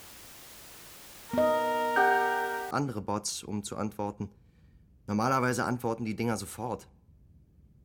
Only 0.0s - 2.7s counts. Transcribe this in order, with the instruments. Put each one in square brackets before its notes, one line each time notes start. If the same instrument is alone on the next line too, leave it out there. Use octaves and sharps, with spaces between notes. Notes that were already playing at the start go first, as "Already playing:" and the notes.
[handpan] B3 D#5 [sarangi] A#4
[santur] G4 F#5 G5 [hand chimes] G6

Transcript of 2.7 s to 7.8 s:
andere Bots, um zu antworten. Normalerweise antworten die Dinger sofort.